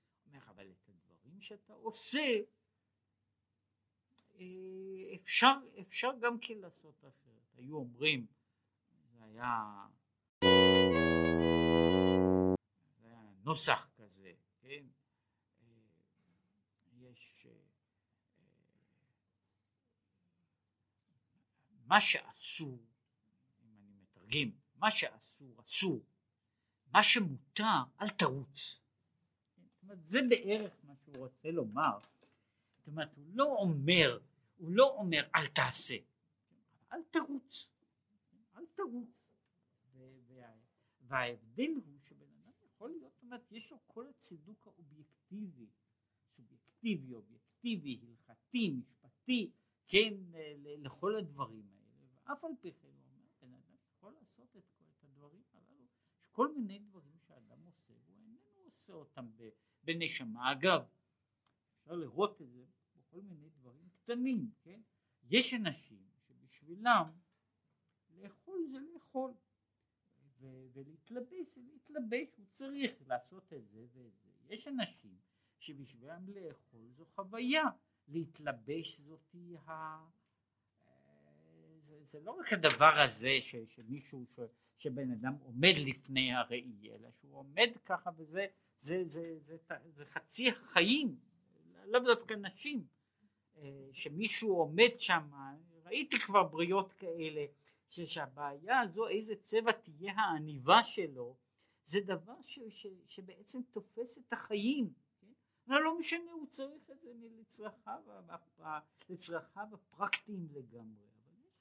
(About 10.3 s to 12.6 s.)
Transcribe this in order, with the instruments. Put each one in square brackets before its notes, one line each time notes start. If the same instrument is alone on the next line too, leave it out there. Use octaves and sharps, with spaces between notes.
[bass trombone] F#2 [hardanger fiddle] B4
[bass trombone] E2 [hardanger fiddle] C#5
[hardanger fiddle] B4
[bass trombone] F#2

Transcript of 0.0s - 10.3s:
אומר, אבל את הדברים שאתה עושה, אה, אפשר, אפשר גם כן לעשות אחרת. היו אומרים, זה היה,